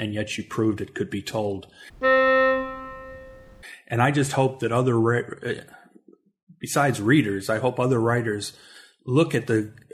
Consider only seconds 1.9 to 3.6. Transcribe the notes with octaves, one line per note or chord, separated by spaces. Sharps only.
C4